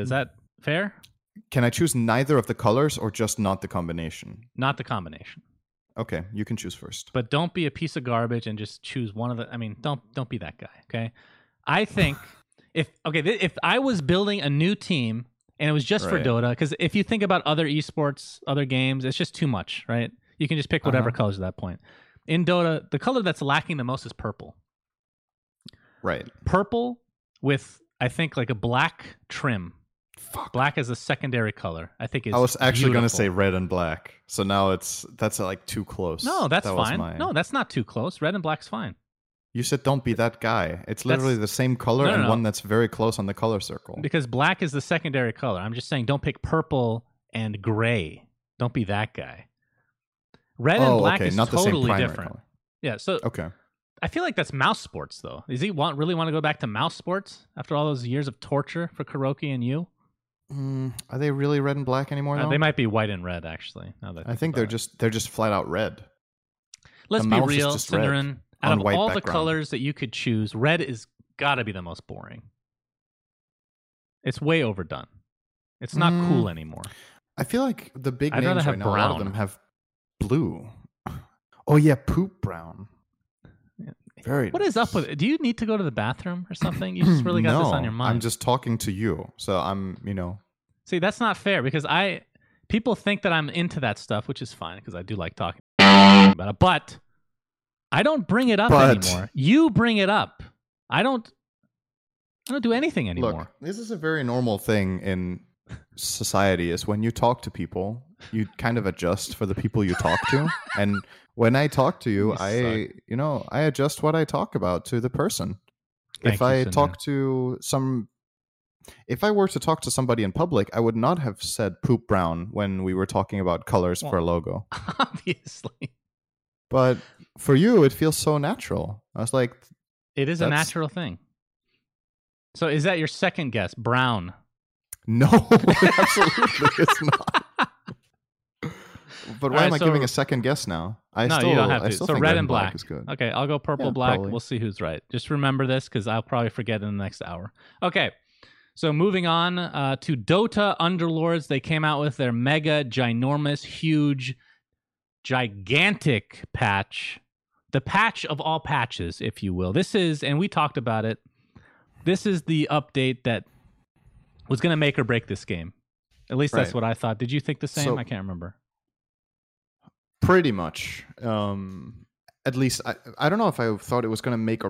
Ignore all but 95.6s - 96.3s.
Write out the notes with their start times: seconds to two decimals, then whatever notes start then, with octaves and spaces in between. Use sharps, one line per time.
95.80 G2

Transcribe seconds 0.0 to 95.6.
Is that fair? Can I choose neither of the colors or just not the combination? Not the combination. Okay, you can choose first. But don't be a piece of garbage and just choose one of the. I mean, don't don't be that guy. Okay. I think if okay, th- if I was building a new team and it was just for Dota, because if you think about other esports, other games, it's just too much, right? You can just pick whatever Uh-huh. colors at that point. in Dota, the color that's lacking the most is purple. Right. Purple with I think like a black trim. Fuck. Black as a secondary color. I think is I was actually going to say red and black. So now it's that's like too close. No, that's That fine. No, that's not too close. Red and black's fine. You said don't be that guy. It's literally That's- the same color No, no, and no. one that's very close on the color circle. Because black is the secondary color. I'm just saying don't pick purple and gray. Don't be that guy. Red and oh, black okay, is not totally different. color. Yeah, so Okay. I feel like that's mousesports though. Does he want really want to go back to mousesports after all those years of torture for Kuroky and you? Mm, are they really red and black anymore? Uh, though? they might be white and red actually. Now that I think they're it. just they're just flat out red. Let's the be real, SyndereN. Out of all the colors that you could choose, red is got to be the most boring. It's way overdone. It's not Mm. cool anymore. I feel like the big I'd names right now, a lot of them have blue. Oh yeah, poop brown. Very. What is up with it? Do you need to go to the bathroom or something? You just really got no, this on your mind. I'm just talking to you, so I'm you know See, that's not fair because I people think that I'm into that stuff, which is fine because I do like talking